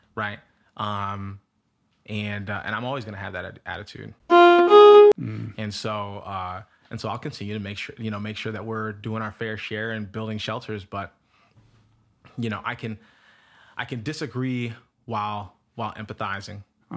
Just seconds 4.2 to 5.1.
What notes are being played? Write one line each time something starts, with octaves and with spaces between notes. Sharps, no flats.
F4
G#4